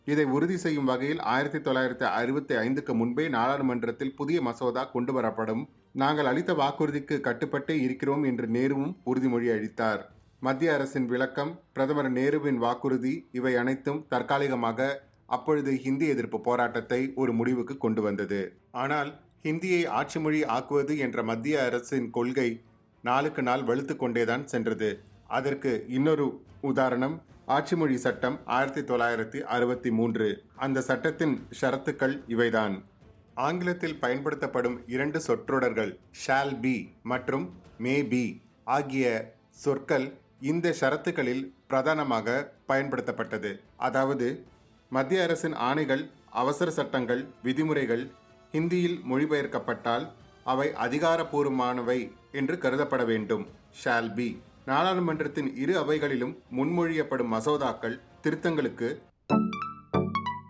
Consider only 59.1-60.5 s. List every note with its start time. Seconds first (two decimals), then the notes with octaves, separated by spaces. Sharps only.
59.30 G2 D3 F#3 A3 E6
59.53 D6
59.62 E6
59.94 G2 D3 F#3 A3 D6
60.15 C#6
60.26 B5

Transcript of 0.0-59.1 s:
இதை உறுதி செய்யும் வகையில் ஆயிரத்தி தொள்ளாயிரத்தி அறுபத்தி ஐந்துக்கு முன்பே நாடாளுமன்றத்தில் புதிய மசோதா கொண்டு வரப்படும் நாங்கள் அளித்த வாக்குறுதிக்கு கட்டுப்பட்டே இருக்கிறோம் என்று நேருவும் உறுதிமொழி அளித்தார். மத்திய அரசின் விளக்கம் பிரதமர் நேருவின் வாக்குறுதி இவை அனைத்தும் தற்காலிகமாக அப்பொழுது ஹிந்தி எதிர்ப்பு போராட்டத்தை ஒரு முடிவுக்கு கொண்டு வந்தது. ஆனால் ஹிந்தியை ஆட்சி மொழி ஆக்குவது என்ற மத்திய அரசின் கொள்கை நாளுக்கு நாள் வலுத்து கொண்டேதான் சென்றது. அதற்கு இன்னொரு உதாரணம் ஆட்சிமொழி சட்டம் ஆயிரத்தி தொள்ளாயிரத்தி அறுபத்தி மூன்று. அந்த சட்டத்தின் ஷரத்துக்கள் இவைதான். ஆங்கிலத்தில் பயன்படுத்தப்படும் இரண்டு சொற்றொடர்கள் ஷால் பி மற்றும் மே பி ஆகிய சொற்கள் இந்த ஷரத்துக்களில் பிரதானமாக பயன்படுத்தப்பட்டது. அதாவது மத்திய அரசின் ஆணைகள் அவசர சட்டங்கள் விதிமுறைகள் ஹிந்தியில் மொழிபெயர்க்கப்பட்டால் அவை அதிகாரப்பூர்வமானவை என்று கருதப்பட வேண்டும். Shall be. நாடாளுமன்றத்தின் இரு அவைகளிலும் முன்மொழியப்படும் மசோதாக்கள் திருத்தங்களுக்கு